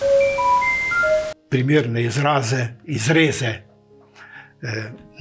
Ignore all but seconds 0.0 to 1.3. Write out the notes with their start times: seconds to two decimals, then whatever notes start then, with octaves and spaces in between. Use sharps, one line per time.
0.01 C#5
0.21 D7
0.38 B5
0.61 C7
0.91 F6
1.03 D#5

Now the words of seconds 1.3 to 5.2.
primerne izraze, izreze. E,